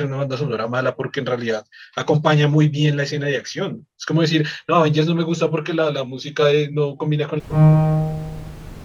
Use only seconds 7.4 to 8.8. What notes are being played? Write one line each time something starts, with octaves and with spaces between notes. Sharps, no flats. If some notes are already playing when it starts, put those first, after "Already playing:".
D#3